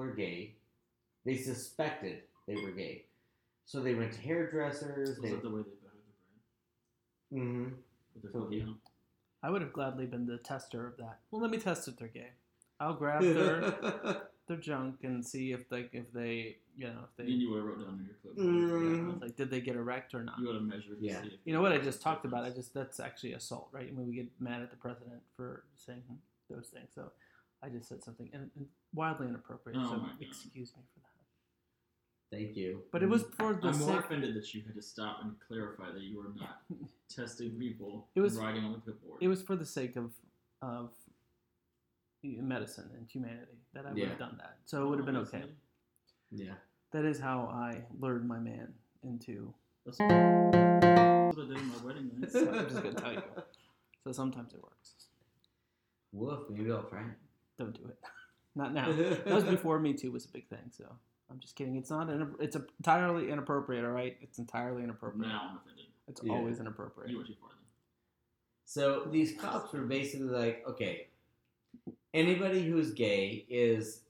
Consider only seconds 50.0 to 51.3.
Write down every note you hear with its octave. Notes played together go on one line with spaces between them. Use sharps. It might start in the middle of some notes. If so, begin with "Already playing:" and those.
Already playing: G#3
F3
F3
F3
A#3